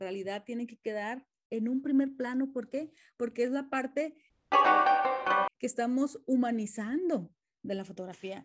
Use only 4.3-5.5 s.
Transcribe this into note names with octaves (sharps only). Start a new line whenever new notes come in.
G4 G#4 C#5
G3 D#4 F#4 G4
G5
C4
F#3 G3